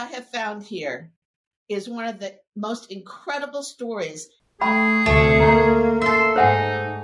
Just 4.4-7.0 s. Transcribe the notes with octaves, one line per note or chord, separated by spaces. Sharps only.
A3 G#4 G5 B5
D2 C3 A3
A#3 A#5
A4 E5 C6
G#2 D#4 C5 F#5 G#5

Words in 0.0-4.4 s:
I have found here is one of the most incredible stories